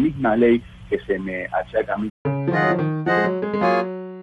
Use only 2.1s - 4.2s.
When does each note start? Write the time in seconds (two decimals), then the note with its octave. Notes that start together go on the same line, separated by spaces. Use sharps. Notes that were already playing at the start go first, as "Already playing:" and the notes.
2.25 C#3
2.48 F3
2.52 D#3 F4 G#4 D#5 F#5
2.62 F#3
2.71 F3
2.79 D#3
3.06 F3 G#4 C5 D#5 F#5
3.17 G#3
3.24 F#3
3.42 G#3
3.53 G#3
3.61 F#3 A#3 F4 G#4 C#5 G#5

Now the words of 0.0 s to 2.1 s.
misma ley que se me achaca a mí